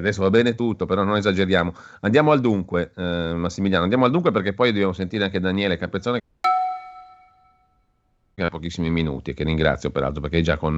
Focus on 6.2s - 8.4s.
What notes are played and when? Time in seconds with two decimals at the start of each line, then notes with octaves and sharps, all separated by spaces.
6.44 F#5 E6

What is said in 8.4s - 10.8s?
che ha pochissimi minuti e che ringrazio peraltro perché è già con